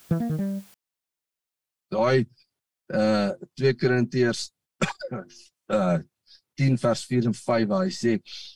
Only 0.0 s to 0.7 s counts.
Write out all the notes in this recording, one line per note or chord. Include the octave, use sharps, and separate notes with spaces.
E3
A#3
D#3
G3